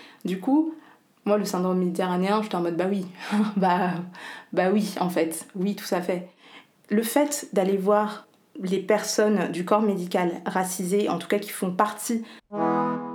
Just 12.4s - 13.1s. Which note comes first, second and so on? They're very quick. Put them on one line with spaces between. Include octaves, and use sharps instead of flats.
G#3 E3 B3